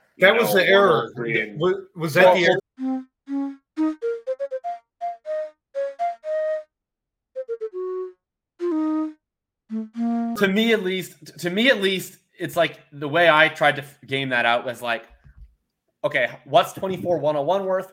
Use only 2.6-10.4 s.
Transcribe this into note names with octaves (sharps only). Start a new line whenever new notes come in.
C4
C#4
D#4
A#4
C5
C#5
C5
F5
F5
D#5
C#5
F5
D#5
C5
A#4
A4
F#4
F4
D#4
A3
A#3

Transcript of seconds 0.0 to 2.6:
that know, was the error oh and, was, was that well, the error?